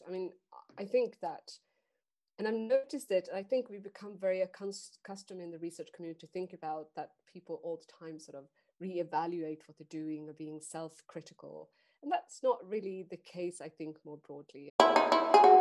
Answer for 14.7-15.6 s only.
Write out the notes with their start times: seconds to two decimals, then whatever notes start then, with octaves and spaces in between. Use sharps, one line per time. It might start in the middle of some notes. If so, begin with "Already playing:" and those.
14.80 E4
14.96 D#4
15.12 E4
15.34 G#4
15.44 F#4